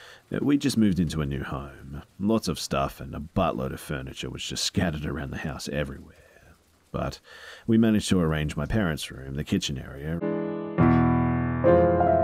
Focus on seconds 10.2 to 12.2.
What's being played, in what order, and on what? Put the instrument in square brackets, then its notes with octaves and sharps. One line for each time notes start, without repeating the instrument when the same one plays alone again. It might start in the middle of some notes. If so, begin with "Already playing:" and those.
Already playing: [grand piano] E3 G#3 D4
E2 B2 B3 E4
[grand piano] F2 E3 G#3 C4 F4 [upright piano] C5
[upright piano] F5
E5